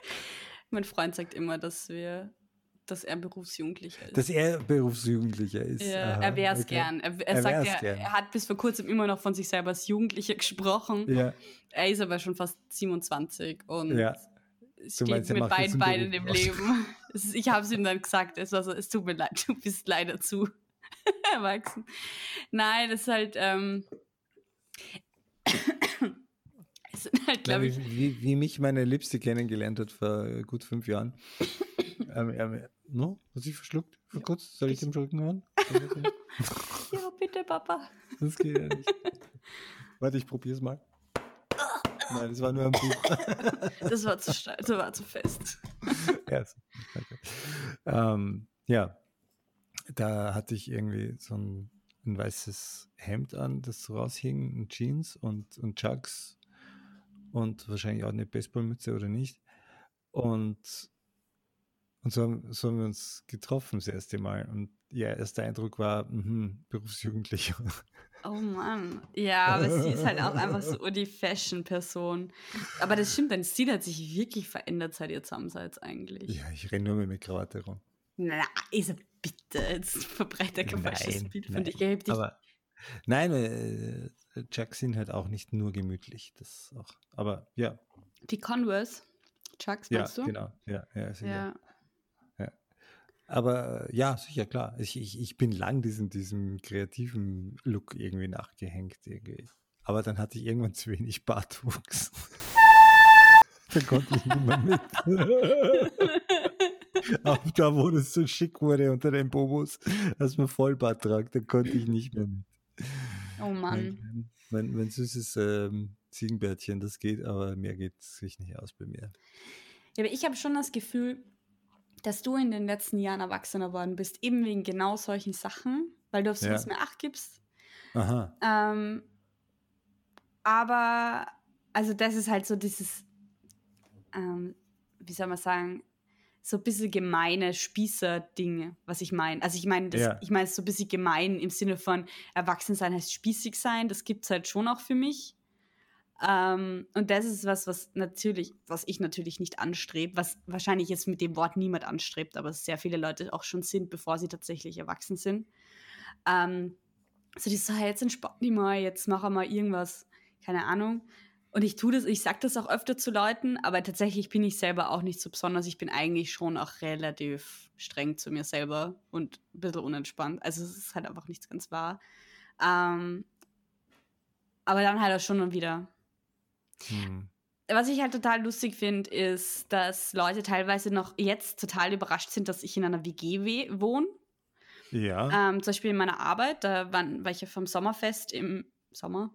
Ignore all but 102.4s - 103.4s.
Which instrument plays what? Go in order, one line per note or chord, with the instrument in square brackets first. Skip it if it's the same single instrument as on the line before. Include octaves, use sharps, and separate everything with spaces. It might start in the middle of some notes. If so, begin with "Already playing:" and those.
[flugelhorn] A5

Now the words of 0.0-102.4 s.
Mein Freund sagt immer, dass wir, dass er Berufsjugendlicher ist. Dass er Berufsjugendlicher ist. ja, Aha, er wär's okay. gern. Er, er, Er sagt, er, gern. er hat bis vor kurzem immer noch von sich selber als Jugendlicher gesprochen. Ja, Er ist aber schon fast 27 und ja. es steht meinst, mit beiden einen Beinen im. Leben. Es ich habe es ihm dann gesagt, es, war so, es tut mir leid, du bist leider zu erwachsen. Nein, das ist halt, ähm, es halt, glaube ich, wie, wie, mich meine Liebste kennengelernt hat vor gut fünf Jahren. ähm, ähm, no? Hast du dich verschluckt? Vor kurz? Soll ich dem Schlucken hören? ja, bitte, Papa. Das geht ja nicht. Warte, ich probier's mal. Nein, das war nur ein Buch. Das war zu steil, das war zu fest. ja, so. okay. ähm, ja, da hatte ich irgendwie so ein, ein weißes Hemd an, das so raushing, und Jeans und, und Chucks und wahrscheinlich auch eine Baseballmütze oder nicht. Und, und so, haben, so haben wir uns getroffen das erste Mal. Und ja, erster Eindruck war, mhm, Berufsjugendlicher. Oh Mann. Ja, aber sie ist halt auch einfach so die Fashion-Person. Aber das stimmt, dein Stil hat sich wirklich verändert, seit ihr zusammen seid eigentlich. Ja, ich renne nur mit, mit Krawatte rum. Na, Isa, bitte, jetzt verbreitet kein falsches Bild von nein. dich. Ich dich Aber nein, äh, Chucks sind halt auch nicht nur gemütlich. Das auch. Aber ja, die Converse, Chucks, ja, meinst du? genau. Ja, ja, sicher. Ja. Aber äh, ja, sicher, klar. Ich, ich, ich bin lang diesem, diesem kreativen Look irgendwie nachgehängt. Irgendwie. Aber dann hatte ich irgendwann zu wenig Bartwuchs.